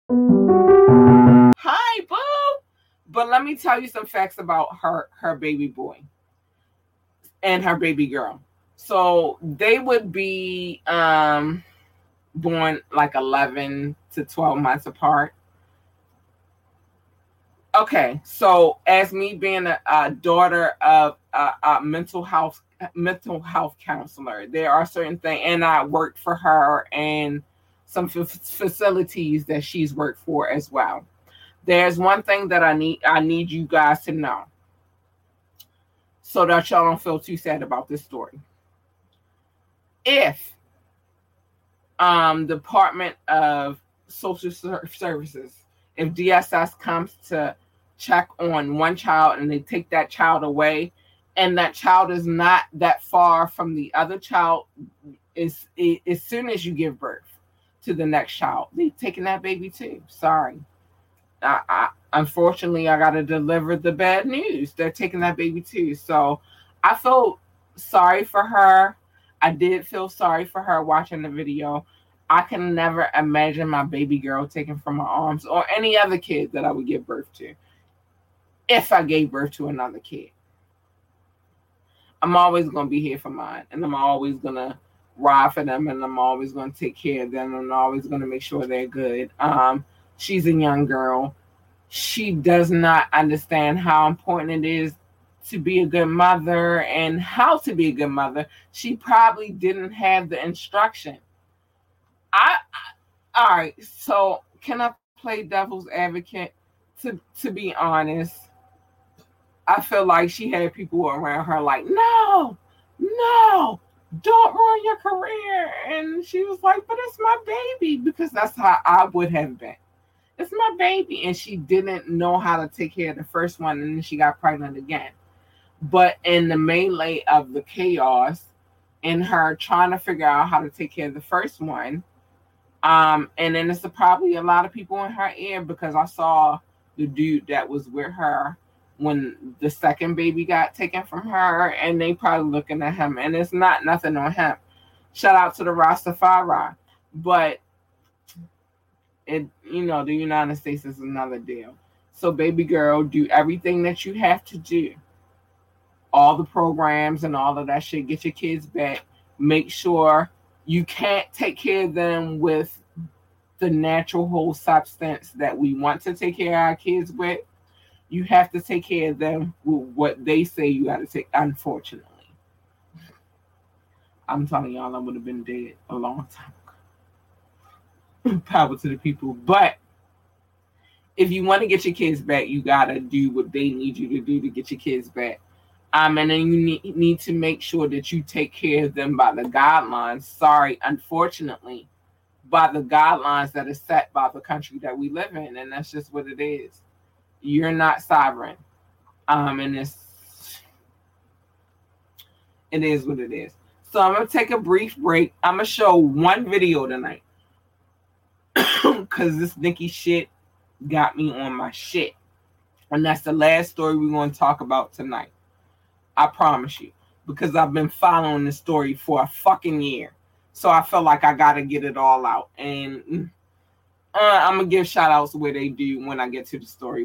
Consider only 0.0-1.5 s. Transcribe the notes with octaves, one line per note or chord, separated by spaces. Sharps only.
B3
G3
F#4
G4
B2
B2
B2